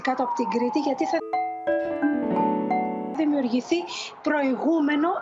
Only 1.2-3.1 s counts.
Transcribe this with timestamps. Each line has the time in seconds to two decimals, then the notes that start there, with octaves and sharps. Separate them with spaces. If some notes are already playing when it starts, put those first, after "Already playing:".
Already playing: E4 A4
1.33 F#5
1.67 E4 D5
1.85 E4
1.90 D4
2.02 D4
2.13 B3
2.22 A3
2.30 F#3
2.36 A3 A5
2.71 F#5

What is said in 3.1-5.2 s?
δημιουργηθεί προηγούμενο